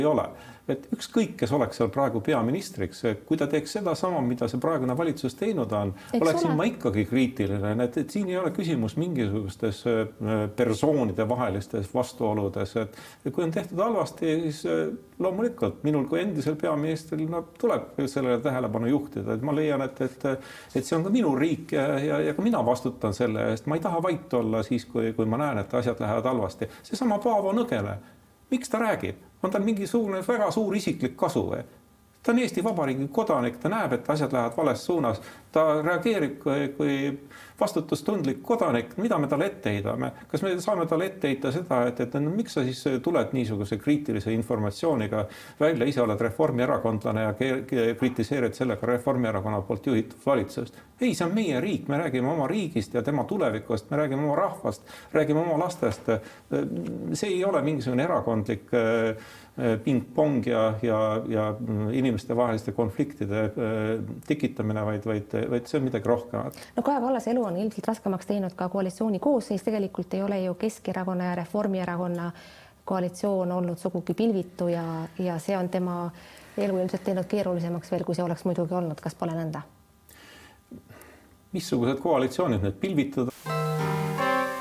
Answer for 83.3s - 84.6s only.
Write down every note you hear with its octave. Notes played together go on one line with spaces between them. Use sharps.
D#3 C5 E5
F#2 G3 A#4
C4 G4 C#5 D5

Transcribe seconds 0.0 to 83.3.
ole, et ükskõik, kes oleks seal praegu peaministriks, kui ta teeks sedasama, mida see praegune valitsus teinud on, oleksin ole. ma ikkagi kriitiline, et, et siin ei ole küsimus mingisugustes eh, persoonide vahelistes vastuoludes, et kui on tehtud halvasti, siis eh, loomulikult minul kui endisel peaministril no, tuleb sellele tähelepanu juhtida, et ma leian, et, et, et see on ka minu riik ja, ja, ja ka mina mina vastutan selle eest, ma ei taha vait olla siis, kui, kui ma näen, et asjad lähevad halvasti. seesama Paavo Nõgene, miks ta räägib, on tal mingisugune väga suur isiklik kasu või? Ta on Eesti Vabariigi kodanik, ta näeb, et asjad lähevad vales suunas, ta reageerib kui, kui vastutustundlik kodanik, mida me talle ette heidame, kas me saame talle ette heita seda, et, et no miks sa siis tuled niisuguse kriitilise informatsiooniga välja, ise oled reformierakondlane ja kritiseerid sellega Reformierakonna poolt juhitud valitsust. ei, see on meie riik, me räägime oma riigist ja tema tulevikust, me räägime oma rahvast, räägime oma lastest. see ei ole mingisugune erakondlik Äh, pingpong ja, ja, ja inimestevaheliste konfliktide äh, tekitamine, vaid, vaid, vaid see on midagi rohkemat. no Kaja Kallase elu on ilmselt raskemaks teinud ka koalitsiooni koosseis, tegelikult ei ole ju Keskerakonna ja Reformierakonna koalitsioon olnud sugugi pilvitu ja, ja see on tema elu ilmselt teinud keerulisemaks veel, kui see oleks muidugi olnud, kas pole nõnda? missugused koalitsioonid need pilvitud